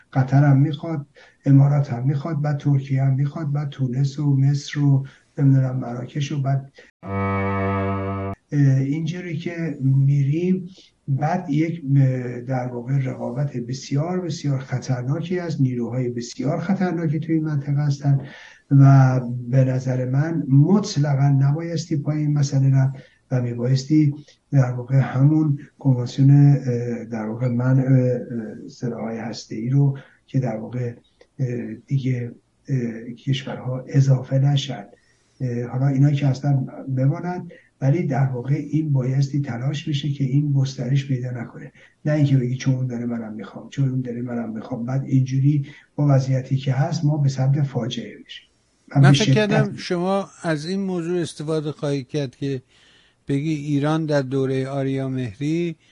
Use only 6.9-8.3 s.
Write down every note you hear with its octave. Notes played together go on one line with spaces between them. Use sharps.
G2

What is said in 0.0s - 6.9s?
قطر هم می‌خواد امارات هم می‌خواد بعد ترکیه هم می‌خواد بعد تونس و مصر و نمی‌دونم مراکش و بعد